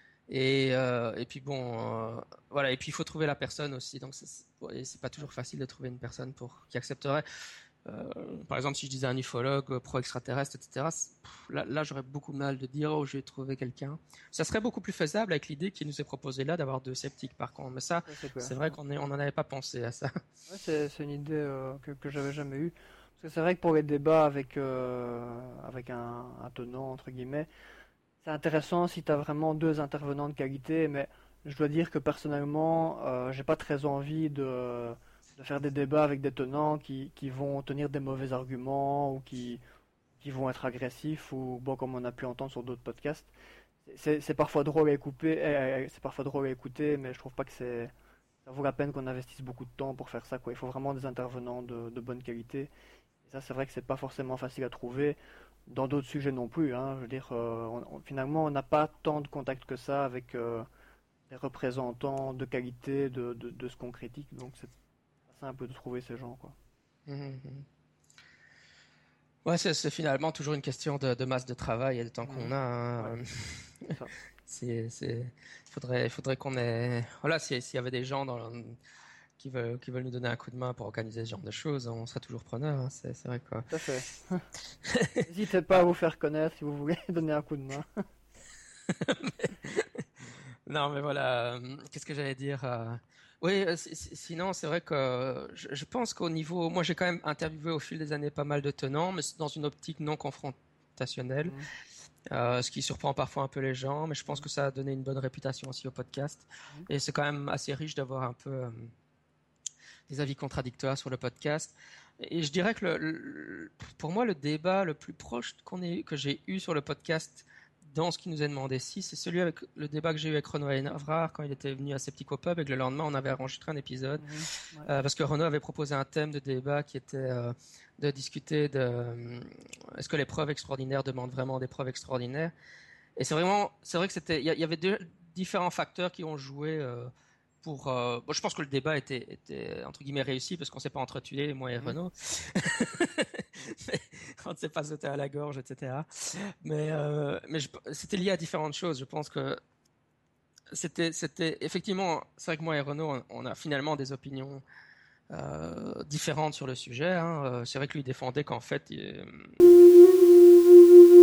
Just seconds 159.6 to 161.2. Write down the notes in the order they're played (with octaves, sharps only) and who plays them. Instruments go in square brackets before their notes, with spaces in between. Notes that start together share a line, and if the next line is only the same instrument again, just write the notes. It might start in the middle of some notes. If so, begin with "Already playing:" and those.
Already playing: [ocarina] F4
F4
F#4
F#4
F4